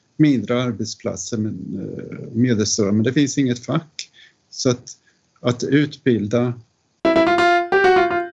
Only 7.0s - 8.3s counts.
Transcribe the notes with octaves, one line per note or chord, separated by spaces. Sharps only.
E4
E4
F4
F4
G4
F#4
F4
F4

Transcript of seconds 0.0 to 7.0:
mindre arbetsplatser men, eh, medelstora men det finns inget fack. Så att, att utbilda